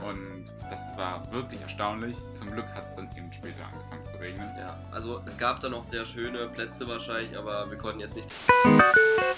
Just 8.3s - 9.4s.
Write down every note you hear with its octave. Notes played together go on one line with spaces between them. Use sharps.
B4
D#3 G#3 B3
F#4 D5 F#5 D#6 G6
A4 F#6
F#4 C5